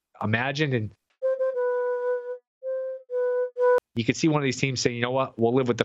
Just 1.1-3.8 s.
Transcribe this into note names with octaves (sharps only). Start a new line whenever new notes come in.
C5
C5
B4
C5
B4
B4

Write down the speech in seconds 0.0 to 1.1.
imagined, and